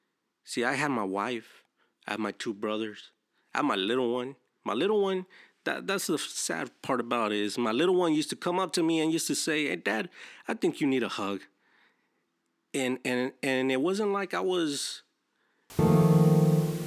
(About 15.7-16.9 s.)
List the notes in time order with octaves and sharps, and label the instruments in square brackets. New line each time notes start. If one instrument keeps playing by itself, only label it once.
[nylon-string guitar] D#3 F3 A3 A#3 A4